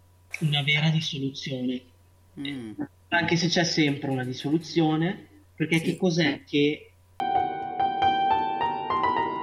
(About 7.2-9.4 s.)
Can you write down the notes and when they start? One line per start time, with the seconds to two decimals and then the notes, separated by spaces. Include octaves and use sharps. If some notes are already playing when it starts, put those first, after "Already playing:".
Already playing: F#5 G5
7.35 F#5
7.80 G5
8.02 G5
8.31 A5
8.61 A#5
8.90 C6
9.03 B5
9.16 A#5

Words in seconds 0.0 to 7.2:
una vera dissoluzione, Mm. anche se c'è sempre una dissoluzione, perché che cos'è che,